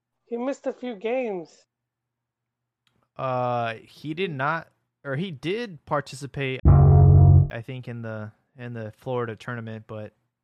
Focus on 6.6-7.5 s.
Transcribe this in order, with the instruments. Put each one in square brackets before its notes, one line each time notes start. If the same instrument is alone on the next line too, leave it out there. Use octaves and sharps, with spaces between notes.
[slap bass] F#1 D#2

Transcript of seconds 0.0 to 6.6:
He missed a few games. Uh, he did not, or he did participate.